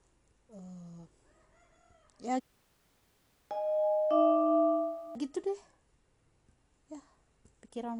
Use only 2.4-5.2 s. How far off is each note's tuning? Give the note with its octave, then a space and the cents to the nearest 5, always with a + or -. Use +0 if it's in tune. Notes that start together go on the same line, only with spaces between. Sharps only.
D#5 -15 G#5 +0
D#4 +0 E5 +25 D6 +0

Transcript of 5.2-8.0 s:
gitu deh. Ya pikiran